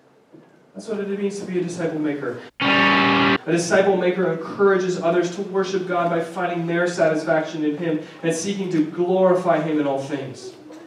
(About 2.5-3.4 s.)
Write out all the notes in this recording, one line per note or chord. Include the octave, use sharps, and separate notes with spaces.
G3 C#4